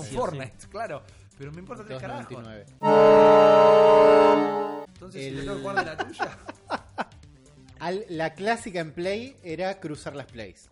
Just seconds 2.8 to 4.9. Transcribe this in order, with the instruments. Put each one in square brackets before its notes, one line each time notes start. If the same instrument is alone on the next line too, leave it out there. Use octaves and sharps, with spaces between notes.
[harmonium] D3 G#3 A4 A#5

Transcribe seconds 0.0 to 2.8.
con sí. Fortnite, claro. Pero me importa tres 2.99. carajos.